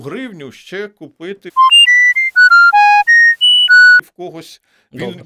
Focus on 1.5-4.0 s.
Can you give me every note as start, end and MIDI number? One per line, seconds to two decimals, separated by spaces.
1.57 1.70 84
1.71 1.84 101
1.87 2.11 95
2.16 2.28 96
2.36 2.47 90
2.51 2.69 89
2.73 3.01 80
3.08 3.30 94
3.42 3.69 102
3.69 3.96 90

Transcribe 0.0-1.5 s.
гривню ще купити